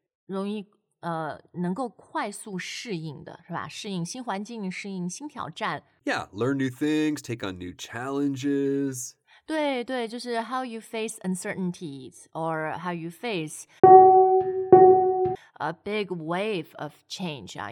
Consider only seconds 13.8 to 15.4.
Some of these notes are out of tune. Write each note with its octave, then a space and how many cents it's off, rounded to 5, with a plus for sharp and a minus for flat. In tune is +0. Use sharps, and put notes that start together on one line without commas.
F#4 +25
F#4 +10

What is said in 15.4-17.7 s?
a big wave of change 啊。